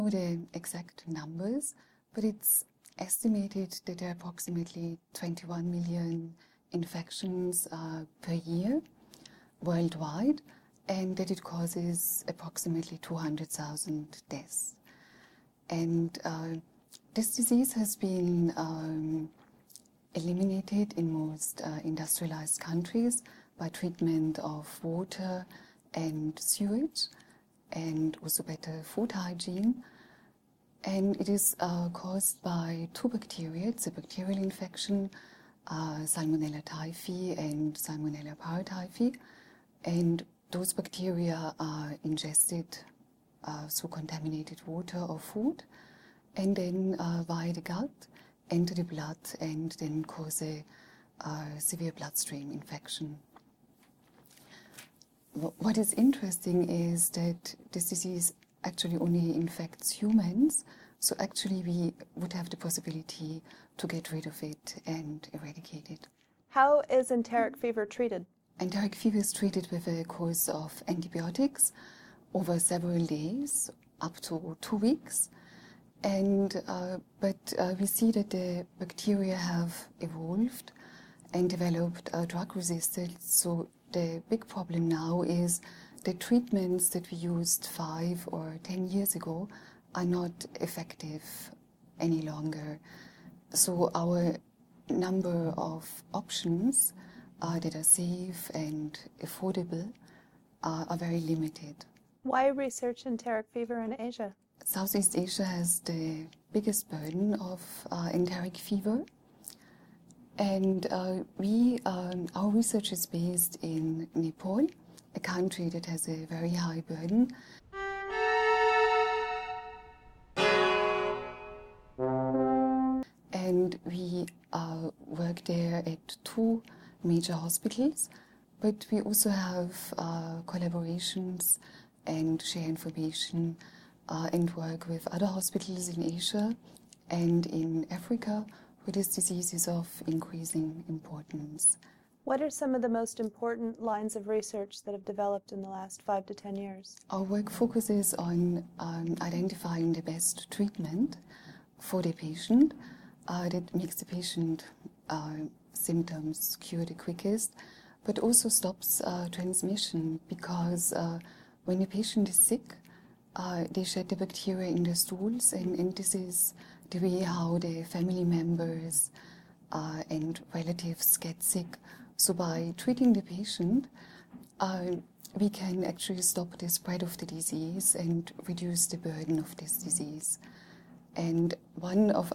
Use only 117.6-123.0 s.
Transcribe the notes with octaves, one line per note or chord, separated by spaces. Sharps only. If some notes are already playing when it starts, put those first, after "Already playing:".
G4
A4 F#5 A#5 E6
B2 F#3 G#3
C3
C4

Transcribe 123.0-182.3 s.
and we uh, work there at two major hospitals, but we also have uh, collaborations and share information uh, and work with other hospitals in Asia and in Africa where this disease is of increasing importance. What are some of the most important lines of research that have developed in the last five to ten years? Our work focuses on um, identifying the best treatment for the patient uh, that makes the patient uh, symptoms cure the quickest, but also stops uh, transmission because uh, when a patient is sick, uh, they shed the bacteria in their stools, and, and, this is the way how the family members uh, and relatives get sick. So by treating the patient, we can actually stop the spread of the disease and reduce the burden of this disease. And one of